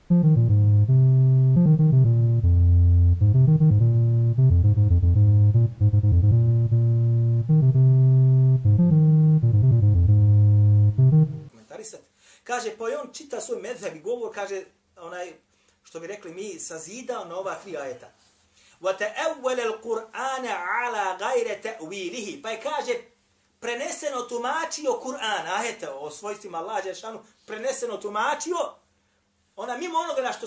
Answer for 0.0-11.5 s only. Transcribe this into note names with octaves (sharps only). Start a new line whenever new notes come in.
F3
D#3
A#2
G#2
C3
F3
D#3
D#3
C3
A#2
F2
G#2
C3
D#3
D#3
G#2
A#2
C3
F2
G#2
G#2
F2
F2
G#2
A#2
G#2
G#2
G#2
F2
G#2
A#2
A#2
D#3
C3
C3
G#2
F3
D#3
A#2
G#2
C3
A#2
G#2
F2
G#2
C3
D#3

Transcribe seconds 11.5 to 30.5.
komentarisati kaže pa on čita svoj medheb i govor kaže onaj što bi rekli mi sazidao na ova tri ajeta وتأول القرآن على غير تأويله pa je kaže preneseno tumačio Kur'an ajeta o svojstvima Allaha dželešanuhu preneseno tumačio Ona mimo onoga na što